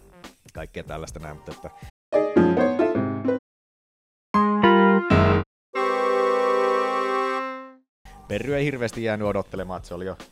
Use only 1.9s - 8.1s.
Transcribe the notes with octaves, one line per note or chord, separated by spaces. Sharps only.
G#4 D5 D#5
F#2 F3 G#3
B3 C5 C#5
F4 A4 E5
G#2 C3
C4 B4
G#3 C6
G3 F4 A#4 B5
F#1 D#3 G#3 E5
G#3 C4 G4 A#4 B4 C#6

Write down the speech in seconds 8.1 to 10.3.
Perry ei hirveästi jäänyt odottelemaan, että se oli jo